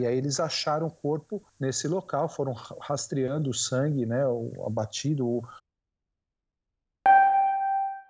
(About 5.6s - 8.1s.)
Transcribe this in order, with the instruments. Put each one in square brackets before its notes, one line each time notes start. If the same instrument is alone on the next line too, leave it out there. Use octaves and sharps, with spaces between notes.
[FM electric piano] G5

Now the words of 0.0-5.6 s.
E aí eles acharam o corpo nesse local, foram rastreando o sangue, né, o abatido,